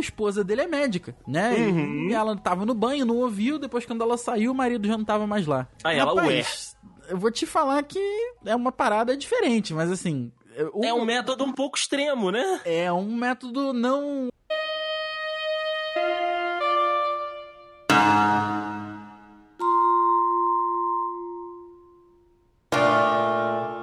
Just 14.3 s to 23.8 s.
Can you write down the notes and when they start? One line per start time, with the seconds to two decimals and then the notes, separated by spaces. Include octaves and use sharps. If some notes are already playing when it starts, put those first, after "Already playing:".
14.51 D#5
15.96 F4
16.61 D5
17.90 G#2
19.59 F4 A#5 C6
22.72 A#2 A3 D4 F4 D#5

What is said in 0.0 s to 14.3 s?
esposa dele é médica, né? E- E ela tava no banho, não ouviu, depois quando ela saiu, o marido já não tava mais lá. Aí ela, Rapaz, Eu vou te falar que é uma parada diferente, mas assim, o- É um método um pouco extremo, né? é um método não